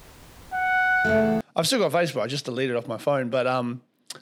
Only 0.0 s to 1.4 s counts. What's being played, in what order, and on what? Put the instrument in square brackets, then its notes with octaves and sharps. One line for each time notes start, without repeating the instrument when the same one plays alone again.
[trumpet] F#5
[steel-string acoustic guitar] C#3 E3 A3